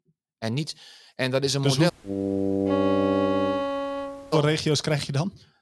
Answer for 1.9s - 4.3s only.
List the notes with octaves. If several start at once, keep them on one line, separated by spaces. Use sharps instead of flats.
G2
C#4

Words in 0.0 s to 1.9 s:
En niet, en dat is een Dus model.